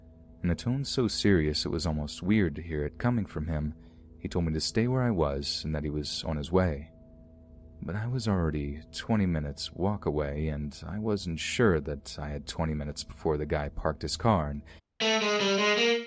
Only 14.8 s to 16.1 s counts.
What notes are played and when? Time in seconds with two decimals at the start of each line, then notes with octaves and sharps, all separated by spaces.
15.02 A3
15.22 G#3
15.41 G3
15.59 G#3
15.78 A#3